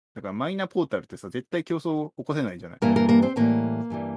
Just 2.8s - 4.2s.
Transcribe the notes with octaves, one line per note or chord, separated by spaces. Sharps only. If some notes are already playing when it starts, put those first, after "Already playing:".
G2 E3 G3 A#3 A#4
A#3 A#4
A#3 A#4
C4 C5
A2 E3 G3 A#3 A#4
G2 E3 G3